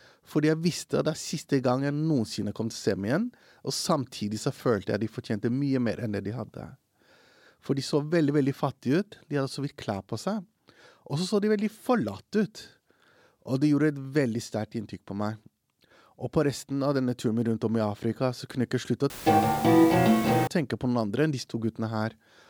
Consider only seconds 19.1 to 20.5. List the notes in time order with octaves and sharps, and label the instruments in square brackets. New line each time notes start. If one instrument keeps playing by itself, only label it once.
[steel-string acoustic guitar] G#2 D#3 G4 E5
D2
B2 E3 F3 E4
F2 B2 F3 F#3
A3
B2 D#3 F3 A3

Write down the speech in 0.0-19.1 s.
Fordi jeg visste at det er siste gang jeg noensinne kom til å se meg igjen. Og samtidig så følte jeg at de fortjente mye mer enn det de hadde. For de så veldig, veldig fattige ut. De hadde så vidt klær på seg. Og så så de veldig forlatt ut. Og det gjorde et veldig sterkt inntrykk på meg. Og på resten av denne turen rundt om i Afrika så kunne jeg ikke slutte